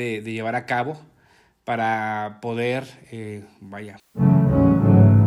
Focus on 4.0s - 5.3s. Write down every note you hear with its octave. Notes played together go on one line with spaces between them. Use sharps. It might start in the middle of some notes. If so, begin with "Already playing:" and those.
F#2 C#3 E3 A3
A1 D#2 C#3 F#3 G#3 C#4
G#2 C#3 E3 F#3 A3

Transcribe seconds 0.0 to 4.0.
de, llevar a cabo para poder, eh, vaya,